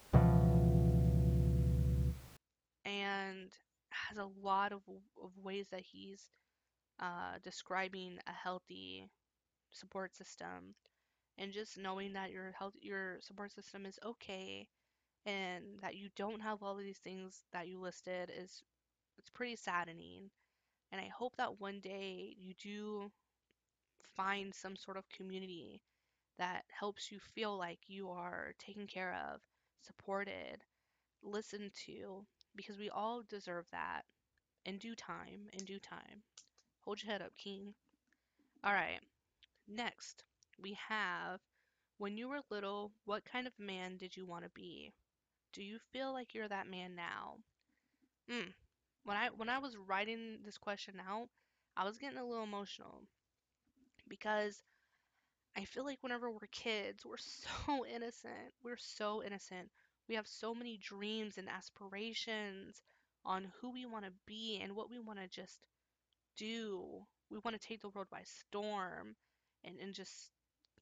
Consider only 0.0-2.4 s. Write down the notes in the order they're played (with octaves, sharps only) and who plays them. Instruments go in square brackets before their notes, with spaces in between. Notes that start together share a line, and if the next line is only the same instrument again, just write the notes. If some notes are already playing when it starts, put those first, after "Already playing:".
[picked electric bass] C#2 B2 E3 F3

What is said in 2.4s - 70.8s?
and has a lot of, of ways that he's uh, describing a healthy support system. And just knowing that your health, your support system is okay, and that you don't have all of these things that you listed is it's pretty saddening. And I hope that one day you do find some sort of community that helps you feel like you are taken care of, supported, listened to, because we all deserve that in due time, in due time. Hold your head up, King. All right, next we have when you were little, what kind of man did you want to be? Do you feel like you're that man now? Mm. When I when I was writing this question out, I was getting a little emotional because I feel like whenever we're kids, we're so innocent. We're so innocent. We have so many dreams and aspirations on who we want to be and what we want to just do. We want to take the world by storm and, and just